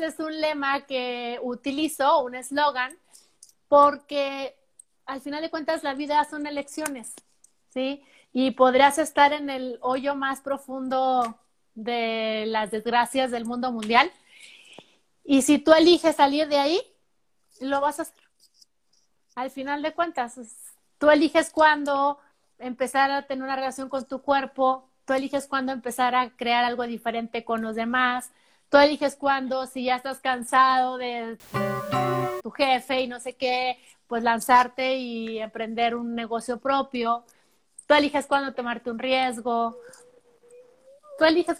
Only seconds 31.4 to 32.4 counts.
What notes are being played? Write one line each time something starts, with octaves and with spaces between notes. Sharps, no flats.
C2 G#3 G4 C#5 D5 C6 D6 F#6
C3 F#4 G4 F#5 C6 E6